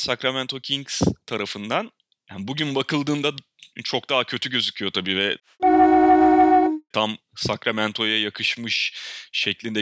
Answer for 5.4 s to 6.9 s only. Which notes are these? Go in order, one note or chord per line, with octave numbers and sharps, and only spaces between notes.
D#4 F#4 F#5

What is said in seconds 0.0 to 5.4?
Sacramento Kings tarafından. Yani bugün bakıldığında çok daha kötü gözüküyor tabii ve